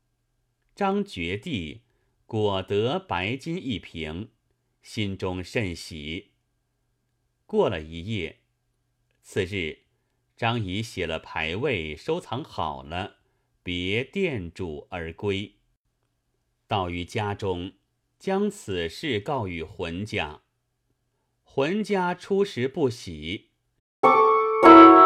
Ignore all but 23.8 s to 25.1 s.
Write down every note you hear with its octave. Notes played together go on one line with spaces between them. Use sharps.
A4 C#6 D6
E4 F#4 A#4 C#5